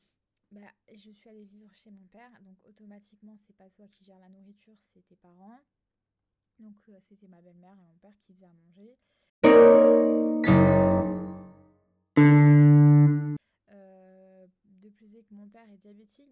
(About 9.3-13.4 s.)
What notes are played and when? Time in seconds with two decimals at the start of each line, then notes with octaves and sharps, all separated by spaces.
9.43 A#3 C4 D#4 A#4 C#5 D5
10.44 F#1 D#4 A6 B6
12.17 D3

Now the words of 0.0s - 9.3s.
bah, je suis allée vivre chez mon père, donc automatiquement, c'est pas toi qui gères la nourriture, c'est tes parents. Donc euh, c'était ma belle-mère et mon père qui faisaient à manger.